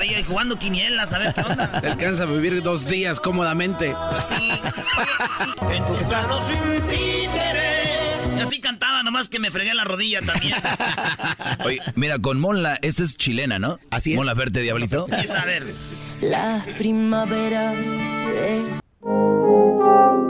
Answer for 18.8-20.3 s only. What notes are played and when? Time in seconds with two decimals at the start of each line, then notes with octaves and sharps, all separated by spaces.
19.04 G#2 D#3 G#3 C4 A#4
19.41 G2 F3 G#3 C4 G#4
19.79 F2 C#3 G#3 C4 G4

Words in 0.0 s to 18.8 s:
jugando quinielas, a ver qué onda. Alcanza a vivir dos días cómodamente. Sí. En tus manos un títere. Y así cantaba, nomás que me fregué la rodilla también. Oye, mira, con Monla, esta es chilena, ¿no? Así es. Monla Verte Diablito. A ver. La primavera, el